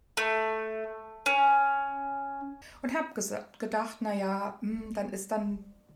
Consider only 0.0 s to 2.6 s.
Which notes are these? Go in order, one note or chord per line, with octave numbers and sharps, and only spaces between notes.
A3
C#4